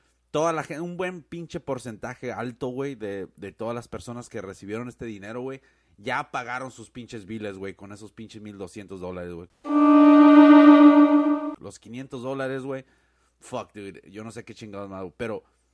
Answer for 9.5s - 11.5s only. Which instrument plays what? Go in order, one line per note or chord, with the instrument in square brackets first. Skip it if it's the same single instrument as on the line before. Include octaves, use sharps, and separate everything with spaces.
[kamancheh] D4 D#4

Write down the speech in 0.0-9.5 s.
toda la gente, un buen pinche porcentaje alto, güey, de, de todas las personas que recibieron este dinero, güey, ya pagaron sus pinches biles, güey, con esos pinches 1200 dólares, güey.